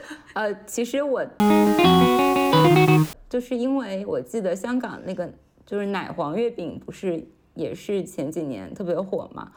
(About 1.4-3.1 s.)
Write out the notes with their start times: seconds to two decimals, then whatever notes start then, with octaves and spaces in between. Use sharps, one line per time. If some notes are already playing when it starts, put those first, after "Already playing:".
Already playing: G#3 G#4
1.50 D#4
1.67 D#4
1.79 F4
1.84 F2 F#4
2.01 B3
2.19 C#4
2.36 C#4
2.53 D#3 B4
2.64 F4
2.70 D#3
2.76 F#4
2.88 D#3 F#4